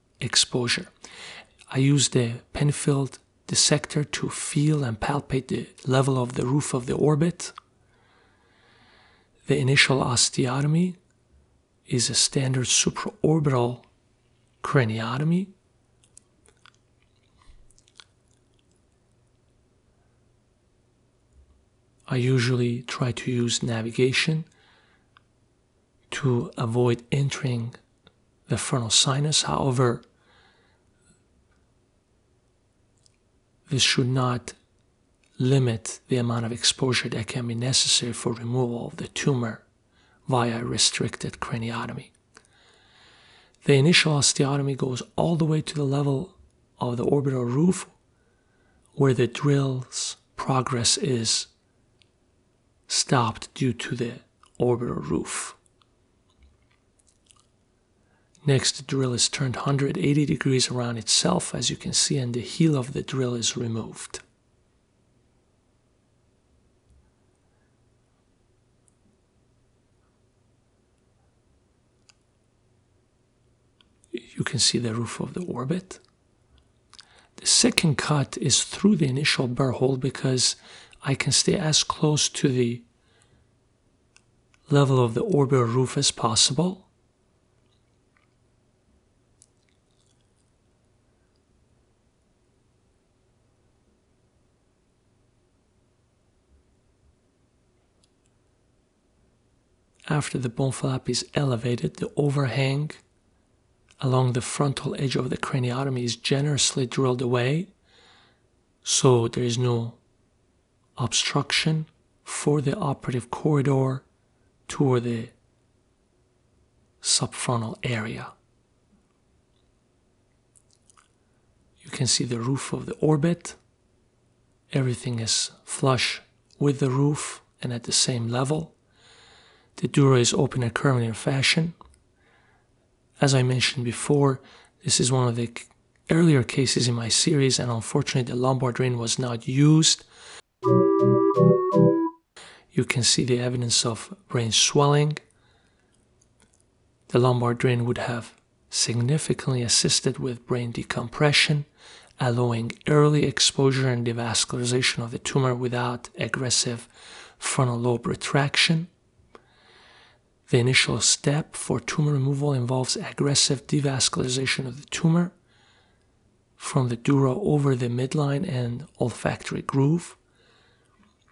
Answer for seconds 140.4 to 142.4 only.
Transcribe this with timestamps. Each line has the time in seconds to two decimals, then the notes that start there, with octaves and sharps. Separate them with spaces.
140.65 B2 F#3 E4 G4
141.01 B2 G3
141.36 C3 E3 G3 F#4
141.73 C3 E3 G3 E4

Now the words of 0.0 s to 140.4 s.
exposure. I use the Penfield dissector to feel and palpate the level of the roof of the orbit. The initial osteotomy is a standard supraorbital craniotomy. I usually try to use navigation to avoid entering the frontal sinus. However, this should not limit the amount of exposure that can be necessary for removal of the tumor via restricted craniotomy. The initial osteotomy goes all the way to the level of the orbital roof where the drill's progress is stopped due to the orbital roof. Next, the drill is turned 180 degrees around itself, as you can see, and the heel of the drill is removed. You can see the roof of the orbit. The second cut is through the initial burr hole because I can stay as close to the level of the orbital roof as possible. After the bone flap is elevated, the overhang along the frontal edge of the craniotomy is generously drilled away so there is no obstruction for the operative corridor toward the subfrontal area. You can see the roof of the orbit. Everything is flush with the roof and at the same level. The dura is open in a curvilinear fashion. As I mentioned before, this is one of the earlier cases in my series, and unfortunately, the lumbar drain was not used.